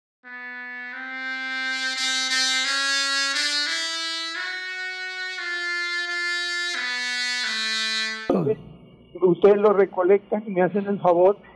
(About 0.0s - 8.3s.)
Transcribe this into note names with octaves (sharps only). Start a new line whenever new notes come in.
B3
C4
C4
C4
C#4
D4
E4
F#4
F4
F4
B3
A3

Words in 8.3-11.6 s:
Entonces, ustedes lo recolectan y me hacen el favor,